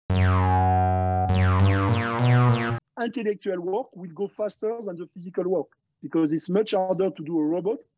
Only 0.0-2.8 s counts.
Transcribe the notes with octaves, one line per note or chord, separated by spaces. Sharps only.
F#2
F#2
G2
A#2
B2
A#2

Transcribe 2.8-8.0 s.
intellectual work will go faster than the physical work because it's much harder to do a robot